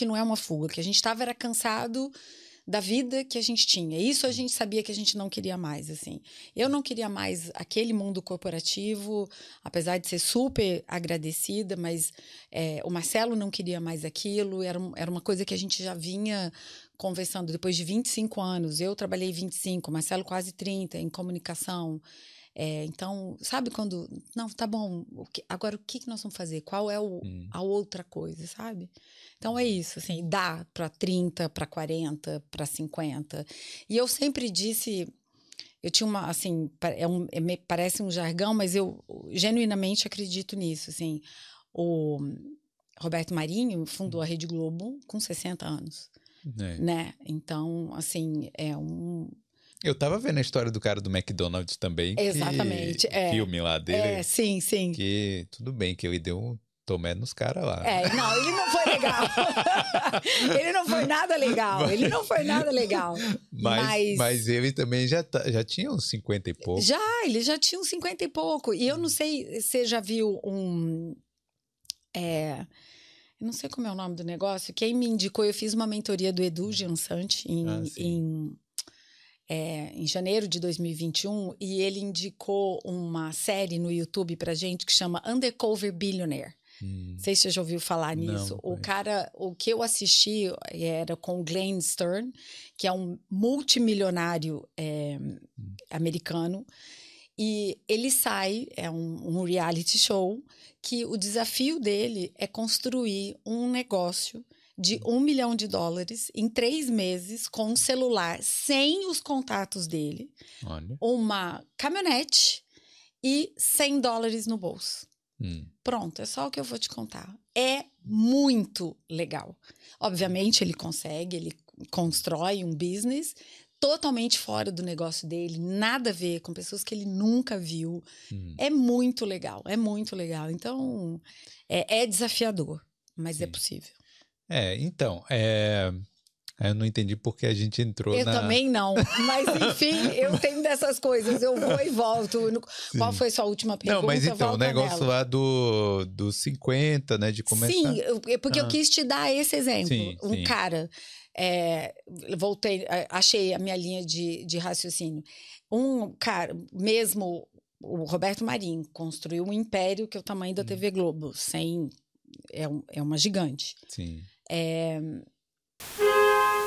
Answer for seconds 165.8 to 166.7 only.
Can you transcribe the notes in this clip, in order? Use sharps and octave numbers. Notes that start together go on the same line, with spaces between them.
G#4 C5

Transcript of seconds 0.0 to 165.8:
não é uma fuga, que a gente estava era cansado da vida que a gente tinha. Isso a gente sabia que a gente não queria mais, assim. Eu não queria mais aquele mundo corporativo, apesar de ser super agradecida, mas é, o Marcelo não queria mais aquilo, era, era uma coisa que a gente já vinha conversando depois de 25 anos. Eu trabalhei 25, Marcelo quase 30 em comunicação. É, então, sabe quando. Não, tá bom. O que, agora o que, que nós vamos fazer? Qual é o, hum. a outra coisa, sabe? Então é isso, assim, dá para 30, para 40, para 50. E eu sempre disse. Eu tinha uma, assim, é um, é, parece um jargão, mas eu genuinamente acredito nisso, assim. O Roberto Marinho fundou a Rede Globo com 60 anos. É. Né? Então, assim, é um, eu tava vendo a história do cara do McDonald's também. Exatamente. Que, é. Filme lá dele. É, sim, sim. Que tudo bem, que ele deu um tomé nos caras lá. É, não, ele não foi legal. ele não foi nada legal. Mas, ele não foi nada legal. Mas, mas, mas ele também já, tá, já tinha uns 50 e pouco. Já, ele já tinha uns 50 e pouco. E eu não sei se você já viu um. É, eu não sei como é o nome do negócio. Quem me indicou, eu fiz uma mentoria do Edu Giansante em, ah, em é, em janeiro de 2021 e ele indicou uma série no YouTube pra gente que chama Undercover Billionaire. Hum. Não sei se você já ouviu falar nisso. Não, o cara, o que eu assisti era com o Glenn Stern, que é um multimilionário é, hum. americano. E ele sai, é um, um reality show, que o desafio dele é construir um negócio de um milhão de dólares em três meses com um celular sem os contatos dele, Olha. uma caminhonete e 100 dólares no bolso. Hum. Pronto, é só o que eu vou te contar. É muito legal. Obviamente, ele consegue, ele constrói um business totalmente fora do negócio dele, nada a ver com pessoas que ele nunca viu. Hum. É muito legal, é muito legal. Então, é, é desafiador, mas é Sim. é possível. É, então, é... Eu não entendi porque a gente entrou eu na... Eu também não, mas enfim, eu tenho dessas coisas, eu vou e volto. Qual foi sua última pergunta? Não, mas então, o negócio nela. lá do, do 50, né, de começar... Sim, é porque ah. eu quis te dar esse exemplo. Sim, um sim. cara, é, voltei, achei a minha linha de, de raciocínio. Um cara, mesmo o Roberto Marinho, construiu um império que é o tamanho da hum. TV Globo, sem... É, um, é uma gigante. Sim é,